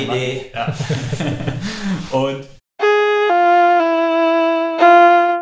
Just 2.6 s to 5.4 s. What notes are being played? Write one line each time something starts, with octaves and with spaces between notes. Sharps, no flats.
G#4
F4
E4
F4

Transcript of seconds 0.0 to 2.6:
Idee. Ja. Und